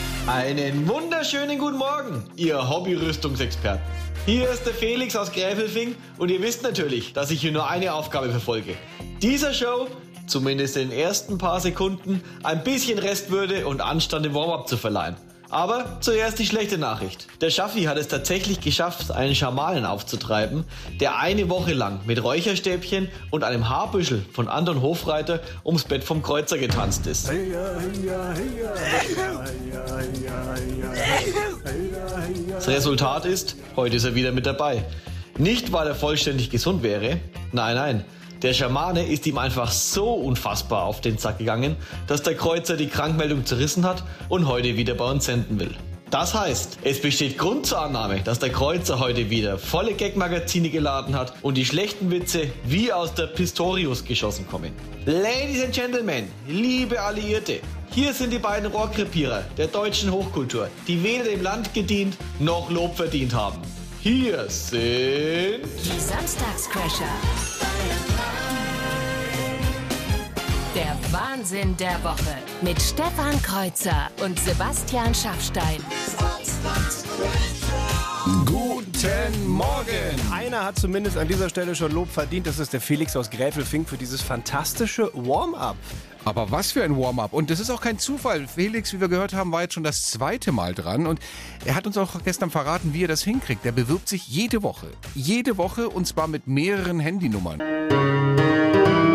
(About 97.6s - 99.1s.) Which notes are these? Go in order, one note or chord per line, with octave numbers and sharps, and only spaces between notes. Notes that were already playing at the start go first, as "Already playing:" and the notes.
Already playing: D#3
C#3
D#3
G3
E3